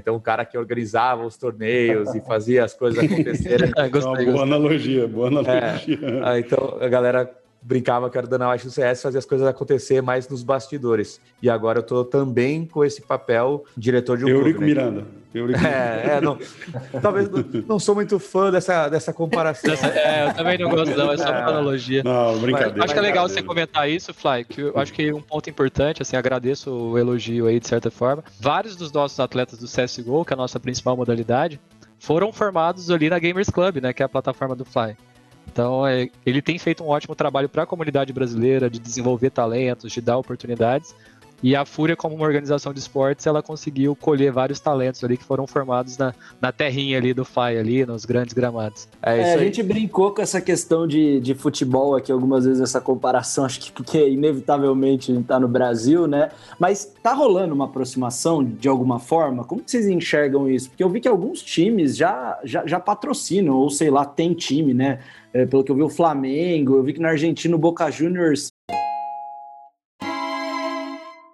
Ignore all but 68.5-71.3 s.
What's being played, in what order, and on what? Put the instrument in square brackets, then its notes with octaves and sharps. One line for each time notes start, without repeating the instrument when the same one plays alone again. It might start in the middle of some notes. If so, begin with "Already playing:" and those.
[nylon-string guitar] F5 G#5
[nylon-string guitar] C#4 [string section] E4 C6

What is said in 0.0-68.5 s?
Então o cara que organizava os torneios e fazia as coisas acontecerem. é, gostei, boa analogia, boa analogia. É, então a galera brincava que era Dana White do CS, fazia as coisas acontecer mais nos bastidores. E agora eu tô também com esse papel diretor de um Eurico clube, né? Miranda. Eurico é, é não, talvez não, não, sou muito fã dessa, dessa comparação. é, eu também não gosto, não, é só uma é. analogia. Não, brincadeira. Mas, acho que é legal você comentar isso, Fly, que eu acho que um ponto importante, assim, agradeço o elogio aí, de certa forma. Vários dos nossos atletas do CSGO, que é a nossa principal modalidade, foram formados ali na Gamers Club, né, que é a plataforma do Fly. Então, é, ele tem feito um ótimo trabalho para a comunidade brasileira de desenvolver talentos, de dar oportunidades. E a Fúria, como uma organização de esportes, ela conseguiu colher vários talentos ali que foram formados na, na terrinha ali do FAI, ali, nos grandes gramados. É, é, a gente brincou com essa questão de, de futebol aqui algumas vezes, essa comparação, acho que porque inevitavelmente está no Brasil, né? Mas tá rolando uma aproximação de alguma forma? Como vocês enxergam isso? Porque eu vi que alguns times já, já, já patrocinam, ou sei lá, tem time, né? É, pelo que eu vi, o Flamengo, eu vi que na Argentina o Boca Juniors